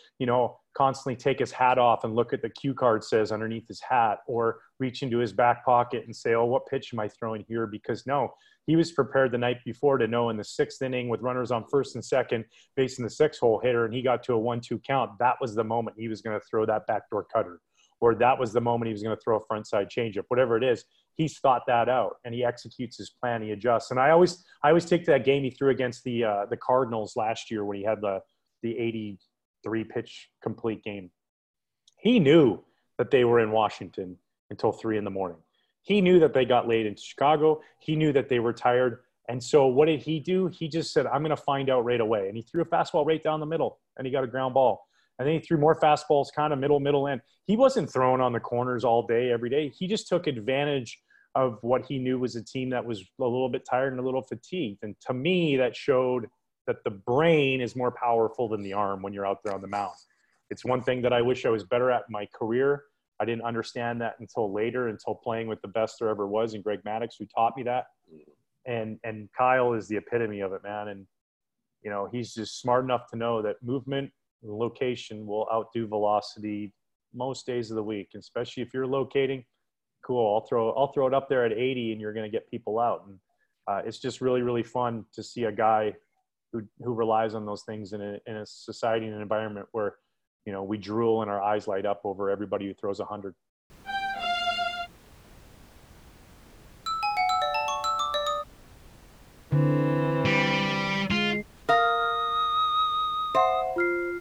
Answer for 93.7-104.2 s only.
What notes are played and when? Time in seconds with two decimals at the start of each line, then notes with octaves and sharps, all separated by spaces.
93.88 G5
94.18 F5
96.86 E6
97.03 G#5
97.17 F#5
97.29 E6
97.42 D5
97.54 A5
97.68 C#6
97.84 E6
97.99 D6
98.14 D5
98.27 D#6
99.52 D3 E3 C4
100.25 G3
101.11 G#3 F4
101.69 A#4 F5 D#6 F6 A#6
103.35 C5 E5 F#5
103.76 F4 F6 C7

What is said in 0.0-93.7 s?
you know constantly take his hat off and look at the cue card says underneath his hat or reach into his back pocket and say, oh, what pitch am I throwing here? Because no, he was prepared the night before to know in the sixth inning with runners on first and second, facing the six hole hitter, and he got to a one two count. That was the moment he was going to throw that backdoor cutter, or that was the moment he was going to throw a front side changeup, whatever it is. He's thought that out and he executes his plan. He adjusts. And I always, I always take that game he threw against the uh, the Cardinals last year when he had the the 83 pitch complete game. He knew that they were in Washington until three in the morning. He knew that they got laid in Chicago. He knew that they were tired. And so what did he do? He just said, I'm going to find out right away. And he threw a fastball right down the middle and he got a ground ball. And then he threw more fastballs kind of middle, middle end. He wasn't throwing on the corners all day, every day. He just took advantage of what he knew was a team that was a little bit tired and a little fatigued. And to me, that showed that the brain is more powerful than the arm when you're out there on the mound. It's one thing that I wish I was better at in my career. I didn't understand that until later, until playing with the best there ever was, and Greg Maddux, who taught me that. And and Kyle is the epitome of it, man. And you know, he's just smart enough to know that movement and location will outdo velocity most days of the week, especially if you're locating. Cool, I'll throw I'll throw it up there at 80, and you're going to get people out. And uh, it's just really really fun to see a guy who who relies on those things in a in a society and an environment where you know we drool and our eyes light up over everybody who throws a hundred.